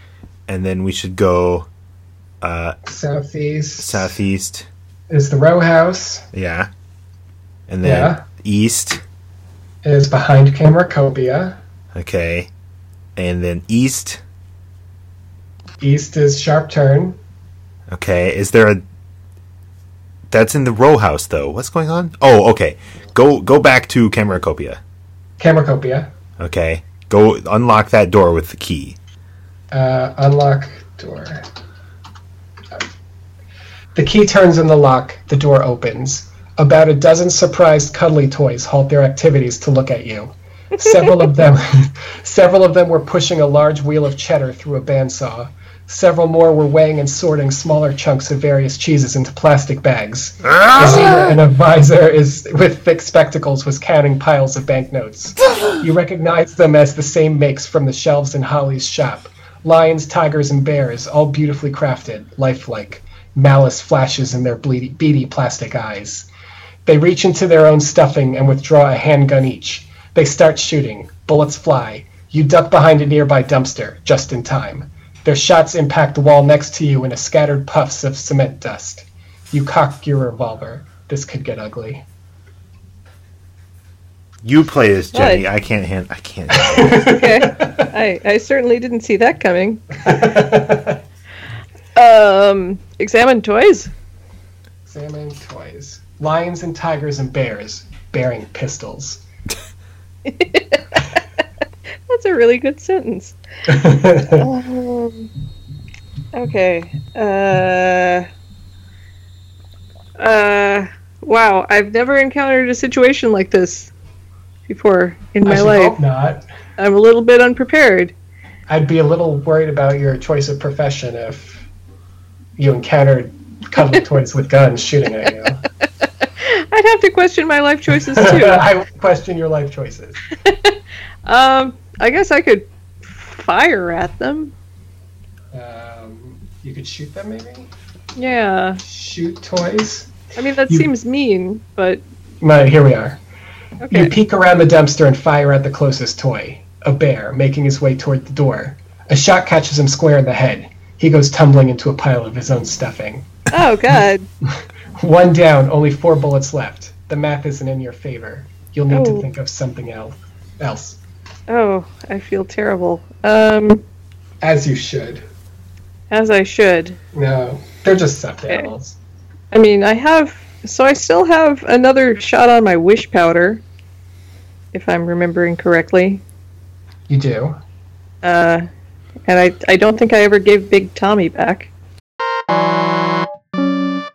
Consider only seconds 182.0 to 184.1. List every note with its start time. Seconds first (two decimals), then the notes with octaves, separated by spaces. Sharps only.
182.20 A#4 C5
182.49 E3 F#3 D5 G#5 C6
183.54 F#3 C#4 D5